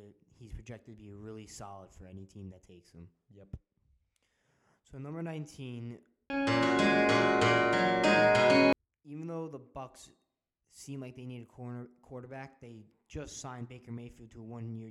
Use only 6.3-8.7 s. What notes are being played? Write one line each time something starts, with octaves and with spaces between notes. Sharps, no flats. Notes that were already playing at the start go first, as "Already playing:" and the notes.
Already playing: C#4
A#2
F#4
G#3
A#2 F#4
A#2
F#3
G#3 D#4
B2
C#4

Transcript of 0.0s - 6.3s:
he's projected to be really solid for any team that takes him. Yep. So number 19,